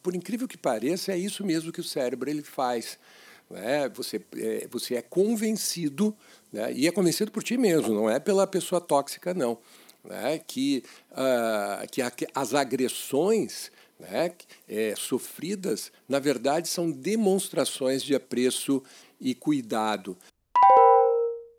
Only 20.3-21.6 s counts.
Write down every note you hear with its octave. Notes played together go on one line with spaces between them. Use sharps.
B5
G5
C5
A#4